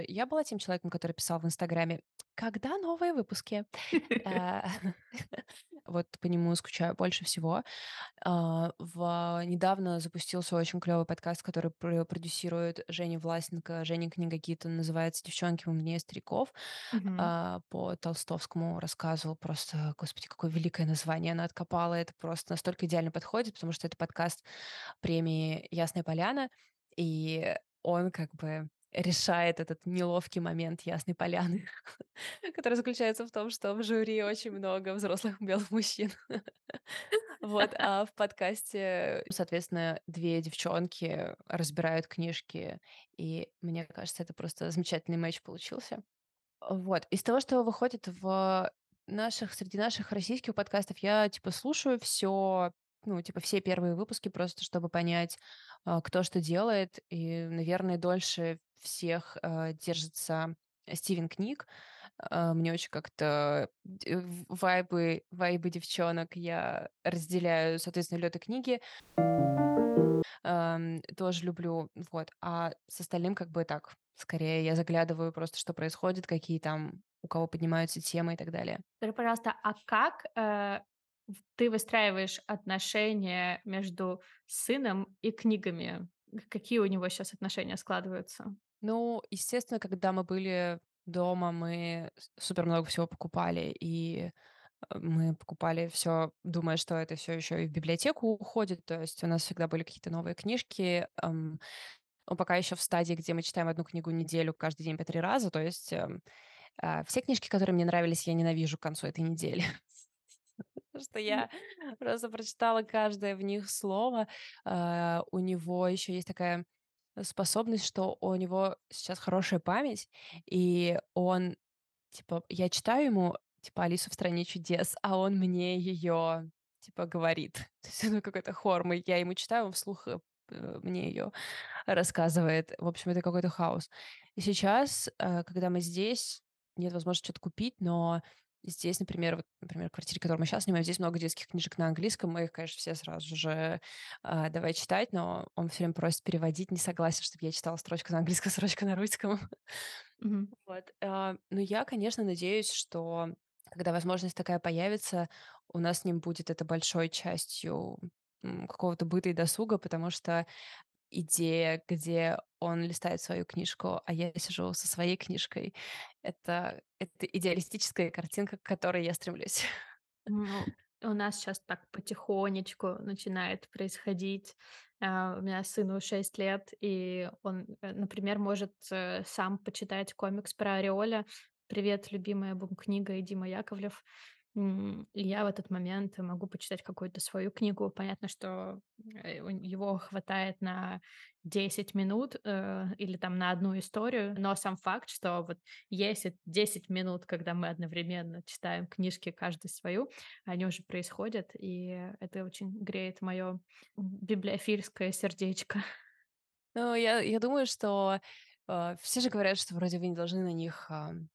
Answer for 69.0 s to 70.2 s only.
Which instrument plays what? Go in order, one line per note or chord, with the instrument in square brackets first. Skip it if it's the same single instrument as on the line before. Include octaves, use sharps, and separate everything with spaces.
[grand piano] E3 [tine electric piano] D5 F5
[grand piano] C#3
D4
A#3
[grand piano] E3 [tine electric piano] G4 A#4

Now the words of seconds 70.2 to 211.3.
э, тоже люблю, вот. А с остальным как бы так, скорее я заглядываю просто, что происходит, какие там у кого поднимаются темы и так далее. Скажи, пожалуйста, а как э, ты выстраиваешь отношения между сыном и книгами? Какие у него сейчас отношения складываются? Ну, естественно, когда мы были дома, мы супер много всего покупали, и э, мы покупали все, думая, что это все еще и в библиотеку уходит. То есть у нас всегда были какие-то новые книжки. Эм, он пока еще в стадии, где мы читаем одну книгу неделю каждый день по три раза. То есть эм, э, все книжки, которые мне нравились, я ненавижу к концу этой недели. что я просто прочитала каждое в них слово. Э, у него еще есть такая способность, что у него сейчас хорошая память, и он, типа, я читаю ему, типа, Алису в стране чудес, а он мне ее, типа, говорит. То есть, ну, какой-то хор. Мы, я ему читаю, он вслух э, мне ее рассказывает. В общем, это какой-то хаос. И сейчас, э, когда мы здесь, нет возможности что-то купить, но Здесь, например, вот, например, в квартире, в которой мы сейчас снимаем, здесь много детских книжек на английском. Мы их, конечно, все сразу же э, давай читать, но он все время просит переводить, не согласен, чтобы я читала строчку на английском, строчку на русском. Mm-hmm. Вот. Э, но я, конечно, надеюсь, что когда возможность такая появится, у нас с ним будет это большой частью какого-то быта и досуга, потому что идея, где он листает свою книжку, а я сижу со своей книжкой. Это, это идеалистическая картинка, к которой я стремлюсь. Ну, у нас сейчас так потихонечку начинает происходить. Uh, у меня сыну 6 лет, и он, э, например, может uh, сам почитать комикс про Ореоля. Привет, любимая бум-книга и Дима Яковлев. И я в этот момент могу почитать какую-то свою книгу. Понятно, что э, его хватает на 10 минут э, или там на одну историю, но сам факт, что вот есть 10 минут, когда мы одновременно читаем книжки каждый свою, они уже происходят, и это очень греет мое библиофильское сердечко. Ну, я, я думаю, что э, все же говорят, что вроде вы не должны на них э,